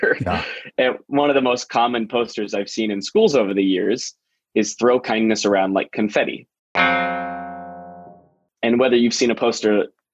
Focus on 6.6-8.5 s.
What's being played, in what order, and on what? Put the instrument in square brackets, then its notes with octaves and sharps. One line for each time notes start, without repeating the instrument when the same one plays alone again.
[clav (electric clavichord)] F2 F#3 C4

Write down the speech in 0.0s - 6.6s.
Yeah. and one of the most common posters I've seen in schools over the years is throw kindness around like confetti.